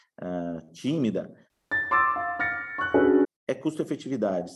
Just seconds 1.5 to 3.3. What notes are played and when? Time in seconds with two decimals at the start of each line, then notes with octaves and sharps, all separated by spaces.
1.72 A6
1.91 C6 D6 E6 A6
2.16 F5
2.39 F6 A6 A#6 C#7
2.78 C#6 F#6
2.94 C#4 D4 F#4 G#4 A4 B4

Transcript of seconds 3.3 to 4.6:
é custo-efetividade.